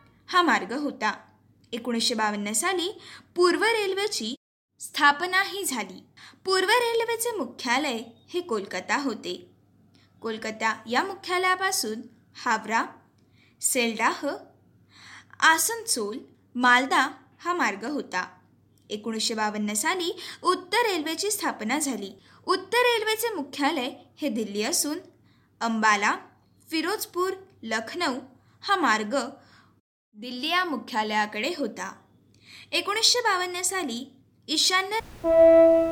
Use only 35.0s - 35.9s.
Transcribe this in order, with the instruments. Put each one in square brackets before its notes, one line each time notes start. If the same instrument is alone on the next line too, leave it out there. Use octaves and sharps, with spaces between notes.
[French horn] E4